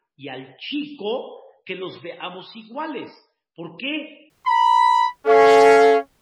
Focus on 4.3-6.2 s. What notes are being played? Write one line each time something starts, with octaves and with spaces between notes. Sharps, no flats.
A#5 B5
C#4 A4 F5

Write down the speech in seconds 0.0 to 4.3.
y al chico que los veamos iguales? ¿Por qué